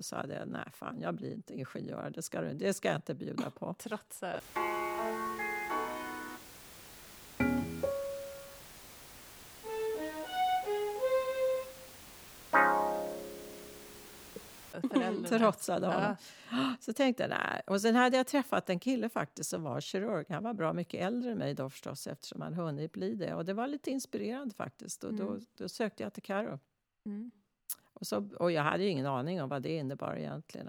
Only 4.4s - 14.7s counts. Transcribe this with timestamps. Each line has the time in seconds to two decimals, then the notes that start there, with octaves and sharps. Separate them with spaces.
4.56 F3 G#3 F#4
4.98 A3
5.39 G#4
5.70 B3 D#4 F#4 A4
5.88 D#5
7.40 E2 B2 C#4 F6 B6 D7
7.61 E2
7.83 C#5
9.66 A4
9.98 D#4
10.27 F#5
10.65 G#4
11.00 C5
12.53 F3 G#3 C#4 D#4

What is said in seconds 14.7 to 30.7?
föräldrarna. Trotsade honom. Så tänkte jag, nej. Och sen hade jag träffat en kille faktiskt som var kirurg. Han var bra mycket äldre än mig då förstås eftersom han hunnit bli det. Och det var lite inspirerande faktiskt. Och då, då sökte jag till Karo. Mm. Och, så, och jag hade ju ingen aning om vad det innebar egentligen.